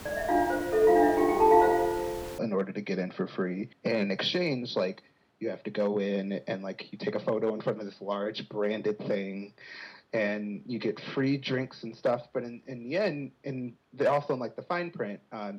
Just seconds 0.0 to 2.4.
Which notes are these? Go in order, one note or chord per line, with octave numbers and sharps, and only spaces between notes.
D5
E5
D4 F4 F5
C5
A4 E5
F4 F5
D4
E5
F4 G4 G5
G4 G5
F4 A4 A5
F4 F5
F4 C5 F5